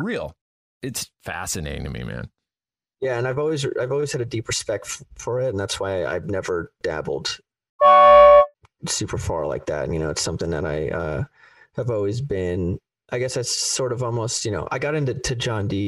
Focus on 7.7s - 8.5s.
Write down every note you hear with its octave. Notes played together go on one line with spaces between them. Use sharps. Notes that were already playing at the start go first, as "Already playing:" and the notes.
D5 F#5 C#6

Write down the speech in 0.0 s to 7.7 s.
real. It's fascinating to me, man. Yeah, and I've always I've always had a deep respect f- for it, and that's why I've never dabbled